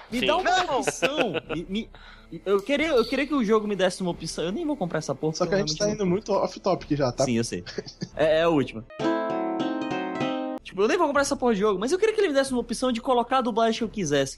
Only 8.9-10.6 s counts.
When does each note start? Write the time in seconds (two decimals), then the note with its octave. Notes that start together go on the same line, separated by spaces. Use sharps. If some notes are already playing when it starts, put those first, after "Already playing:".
Already playing: D#5
8.99 A3 C4 E4
9.30 F#3
9.60 C4 D#4
9.81 D#5
9.91 F#3 C5
10.15 E5
10.20 C4 D#4 D#5